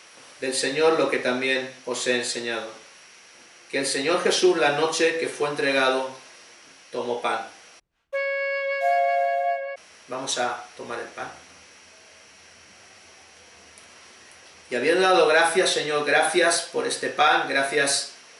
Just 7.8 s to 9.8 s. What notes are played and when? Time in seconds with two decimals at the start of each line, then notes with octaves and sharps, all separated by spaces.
8.13 C#5
8.82 F5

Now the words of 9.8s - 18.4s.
Vamos a tomar el pan. Y habiendo dado gracias, Señor, gracias por este pan, gracias